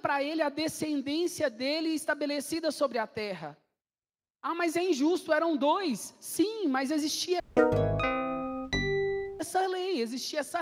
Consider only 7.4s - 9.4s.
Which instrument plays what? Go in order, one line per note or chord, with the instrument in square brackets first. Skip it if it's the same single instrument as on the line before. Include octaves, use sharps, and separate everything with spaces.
[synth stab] B3 D#4 A#4
[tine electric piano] G#1 [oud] E3 C#5
[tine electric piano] C4 D#6
[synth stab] G1 [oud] G4 [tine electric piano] B6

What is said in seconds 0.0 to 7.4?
para ele a descendência dele estabelecida sobre a terra. Ah, mas é injusto, eram dois. Sim, mas existia